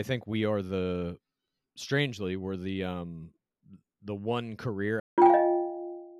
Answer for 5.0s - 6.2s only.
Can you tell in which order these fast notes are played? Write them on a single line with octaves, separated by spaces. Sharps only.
F4 G5 G#5 F5 D#5